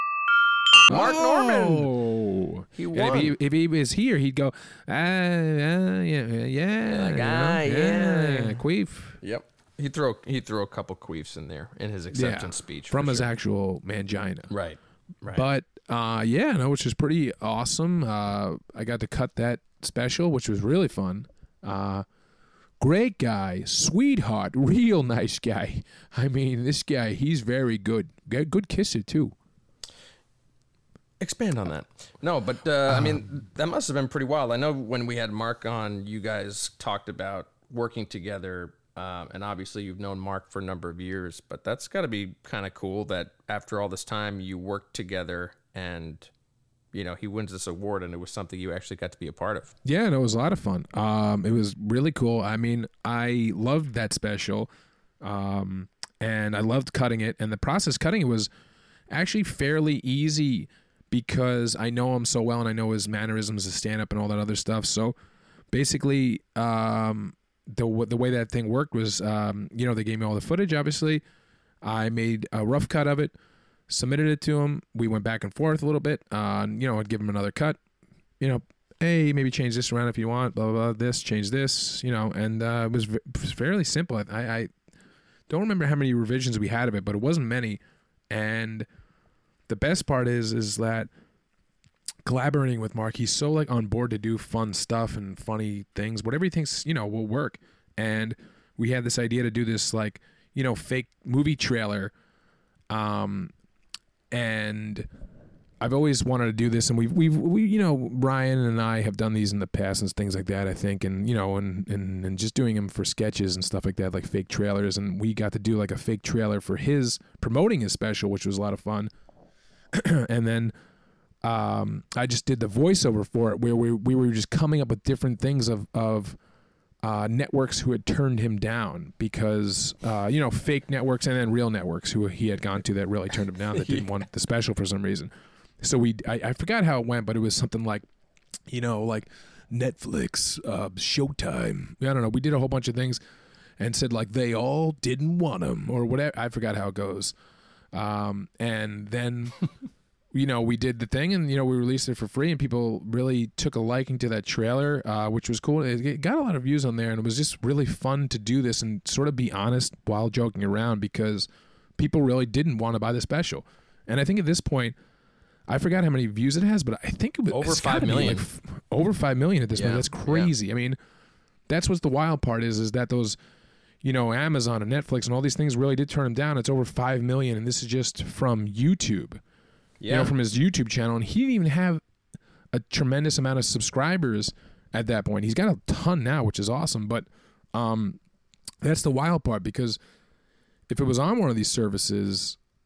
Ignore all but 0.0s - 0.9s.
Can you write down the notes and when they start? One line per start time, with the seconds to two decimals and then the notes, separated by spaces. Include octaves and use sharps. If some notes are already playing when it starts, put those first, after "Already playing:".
Already playing: D6
0.28 F6
0.66 G7
0.73 D6 F7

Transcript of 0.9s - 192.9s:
Mark Normand. Oh. He And if he, if he was here, he'd go, ah, yeah, yeah, yeah, like, you know, ah, yeah. queef. Yep. He throw he threw a couple queefs in there in his acceptance speech from for his sure. actual mangina. right. Right. But uh, yeah, no, which was pretty awesome. Uh, I got to cut that special, which was really fun. Uh, great guy, sweetheart, real nice guy. I mean, this guy, he's very good. Good, kisser too. Expand on that. No, but uh, I mean that must have been pretty wild. I know when we had Mark on, you guys talked about working together, um, and obviously you've known Mark for a number of years. But that's got to be kind of cool that after all this time you worked together, and you know he wins this award, and it was something you actually got to be a part of. Yeah, no, it was a lot of fun. Um, it was really cool. I mean, I loved that special, um, and I loved cutting it. And the process cutting it was actually fairly easy because I know him so well, and I know his mannerisms, his stand up, and all that other stuff. So basically, um, the the way that thing worked was, um, you know, they gave me all the footage. Obviously, I made a rough cut of it, submitted it to him. We went back and forth a little bit. Uh, you know, I'd give him another cut. You know, hey, maybe change this around if you want. Blah blah. blah this, change this. You know, and uh, it was, v- fairly simple. I, I don't remember how many revisions we had of it, but it wasn't many. And the best part is, is that collaborating with Mark, he's so like on board to do fun stuff and funny things, whatever he thinks, you know, will work. And we had this idea to do this like, you know, fake movie trailer. Um and I've always wanted to do this and we've we've we you know, Ryan and I have done these in the past and things like that, I think, and you know, and and, and just doing them for sketches and stuff like that, like fake trailers. And we got to do like a fake trailer for his promoting his special, which was a lot of fun. and then um, I just did the voiceover for it, where we, we were just coming up with different things of of uh, networks who had turned him down because uh, you know fake networks and then real networks who he had gone to that really turned him down that didn't want the special for some reason. So we I, I forgot how it went, but it was something like you know like Netflix, uh, Showtime. I don't know. We did a whole bunch of things and said like they all didn't want him or whatever. I forgot how it goes. Um, and then you know, we did the thing and, you know, we released it for free and people really took a liking to that trailer, uh, which was cool. It got a lot of views on there and it was just really fun to do this and sort of be honest while joking around because people really didn't want to buy the special. And I think at this point, I forgot how many views it has, but I think it was Over it's gotta 5 be million. like f- over five million at this Yeah, point. That's crazy. I mean, that's what's the wild part is, is that those, you know, Amazon and Netflix and all these things really did turn them down. It's over five million, and this is just from YouTube Yeah. you know, from his YouTube channel, and he didn't even have a tremendous amount of subscribers at that point. He's got a ton now, which is awesome. But um, that's the wild part because if it was on one of these services,